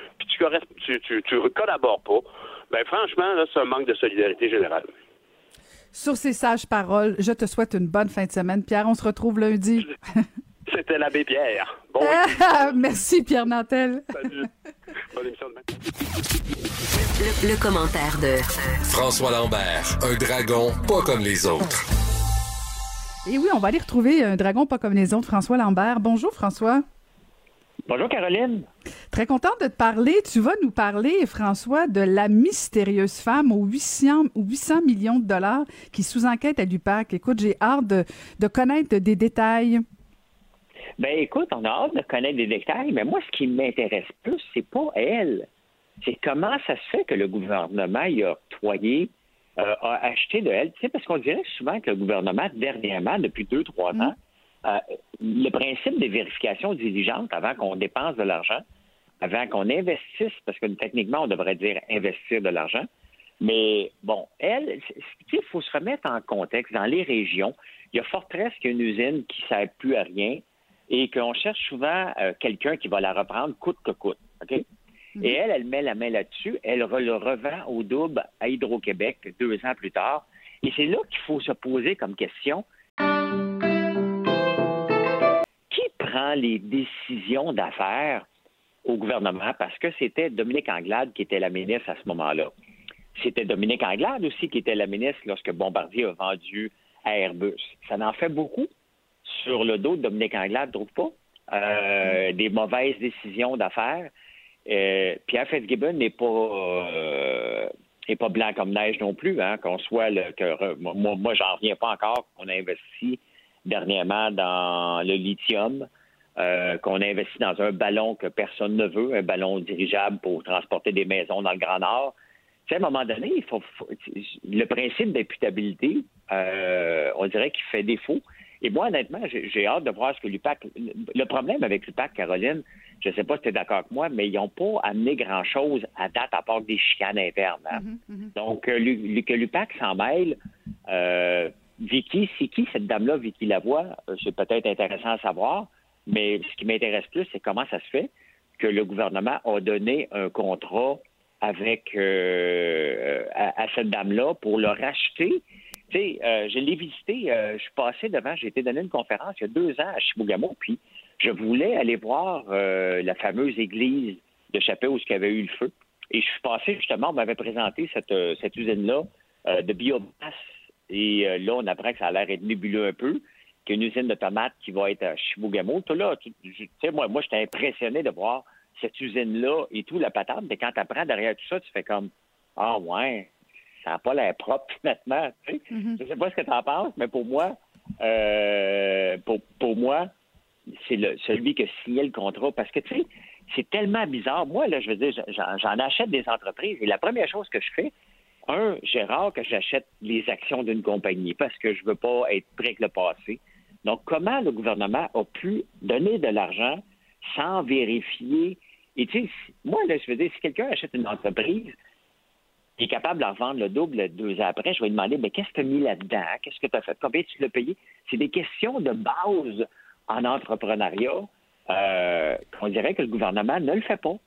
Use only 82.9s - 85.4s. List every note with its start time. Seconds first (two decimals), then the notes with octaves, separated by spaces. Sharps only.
83.00 G3 D4
83.31 G3
83.63 G3 E4
83.95 G3
84.26 E3 C5
84.58 E3
84.89 E3 A4
85.06 C5
85.21 E4 D5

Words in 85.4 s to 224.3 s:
qui prend les décisions d'affaires au gouvernement? Parce que c'était Dominique Anglade qui était la ministre à ce moment-là. C'était Dominique Anglade aussi qui était la ministre lorsque Bombardier a vendu à Airbus. Ça en fait beaucoup sur le dos de Dominique Anglade, trouve pas? Euh, des mauvaises décisions d'affaires. Euh, Pierre Fitzgibbon n'est pas euh, pas blanc comme neige non plus, hein, qu'on soit le moi, moi j'en reviens pas encore qu'on a investi dernièrement dans le lithium, euh, qu'on a investi dans un ballon que personne ne veut, un ballon dirigeable pour transporter des maisons dans le Grand Nord. Tu sais, à un moment donné, il faut, le principe d'imputabilité, euh, on dirait qu'il fait défaut. Et moi, honnêtement, j'ai hâte de voir ce que l'UPAC. Le problème avec l'UPAC, Caroline, je ne sais pas si tu es d'accord avec moi, mais ils n'ont pas amené grand-chose à date à part des chicanes internes. Hein. Mm-hmm, mm-hmm. Donc, euh, que l'UPAC s'en mêle, euh, Vicky, c'est qui cette dame-là, Vicky Lavoie? Euh, c'est peut-être intéressant à savoir, mais ce qui m'intéresse plus, c'est comment ça se fait que le gouvernement a donné un contrat avec euh, à, cette dame-là pour le racheter. Tu sais, euh, je l'ai visité, je suis passé devant, j'ai été donné une conférence il y a deux ans à Chibougamau, puis je voulais aller voir la fameuse église de Chapelle où il y avait eu le feu. Et je suis passé justement, on m'avait présenté cette, cette usine-là de biomasse et euh, là, on apprend que ça a l'air être nébuleux un peu, qu'il y a une usine de tomates qui va être à Chibougamau. Tout là, tu sais, moi, moi j'étais impressionné de voir cette usine-là et tout, la patate. Mais quand tu apprends derrière tout ça, tu fais comme Ah ouais, ça n'a pas l'air propre maintenant. Tu sais. Mm-hmm. Je sais pas ce que tu en penses, mais pour moi, euh, pour, pour moi, c'est celui qui a signé le contrat. Parce que, tu sais, c'est tellement bizarre. Moi, là, je veux dire, j'en, achète des entreprises et la première chose que je fais, un, j'ai rare que j'achète les actions d'une compagnie parce que je veux pas être prêt avec le passé. Donc, comment le gouvernement a pu donner de l'argent sans vérifier? Et tu sais, moi, là, je veux dire, si quelqu'un achète une entreprise, est capable d'en vendre le double deux ans après, je vais lui demander, mais qu'est-ce que tu as mis là-dedans? Qu'est-ce que tu as fait? Combien tu l'as payé? C'est des questions de base en entrepreneuriat euh, qu'on dirait que le gouvernement ne le fait pas.